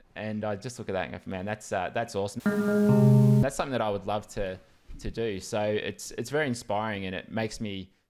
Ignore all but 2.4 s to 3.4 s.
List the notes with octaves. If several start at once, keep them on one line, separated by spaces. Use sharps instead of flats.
G#3
G#3
C3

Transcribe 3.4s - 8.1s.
That's something that I would love to to do. So it's it's very inspiring, and it makes me